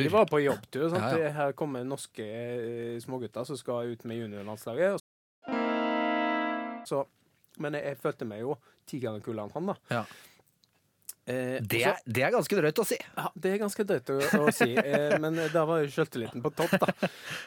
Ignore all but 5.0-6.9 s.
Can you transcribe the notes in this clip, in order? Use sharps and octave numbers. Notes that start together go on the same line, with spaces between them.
A#3 C4 D#4 E4 F5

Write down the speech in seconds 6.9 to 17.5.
så- Men jeg, jeg følte meg jo ti ganger kulere enn han, da. Ja. Eh, Det, så- er- det er ganske drøyt å si. ja, det er ganske drøyt å, å si, eh, men da var jo sjøltilliten på topp, da.